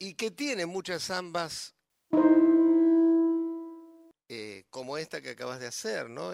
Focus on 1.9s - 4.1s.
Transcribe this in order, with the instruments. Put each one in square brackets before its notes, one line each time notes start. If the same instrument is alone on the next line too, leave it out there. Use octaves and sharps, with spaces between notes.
[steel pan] D#4 C5 [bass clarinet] E4